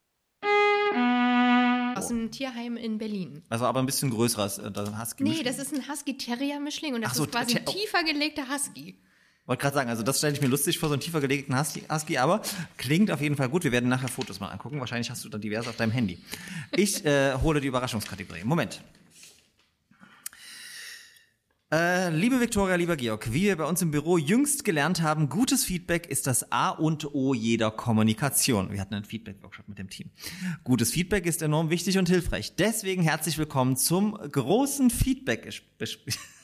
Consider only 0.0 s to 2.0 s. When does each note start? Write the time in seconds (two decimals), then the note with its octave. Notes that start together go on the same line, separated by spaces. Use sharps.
0.44 G#4
0.94 B3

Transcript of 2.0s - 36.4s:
Aus einem Tierheim in Berlin. Also aber ein bisschen größeres. Äh, da hast Nee, das ist ein Husky-Terrier-Mischling und das so, ist quasi ein tiefer gelegter Husky. Wollte gerade sagen, also das stelle ich mir lustig vor, so einen tiefer gelegten Husky, Husky, aber klingt auf jeden Fall gut. Wir werden nachher Fotos mal angucken. Wahrscheinlich hast du dann diverse auf deinem Handy. Ich äh, hole die Überraschungskategorie. Moment. Äh, liebe Viktoria, lieber Georg, wie wir bei uns im Büro jüngst gelernt haben, gutes Feedback ist das A und O jeder Kommunikation. Wir hatten einen Feedback-Workshop mit dem Team. Gutes Feedback ist enorm wichtig und hilfreich. Deswegen herzlich willkommen zum großen Feedback-Gespräch.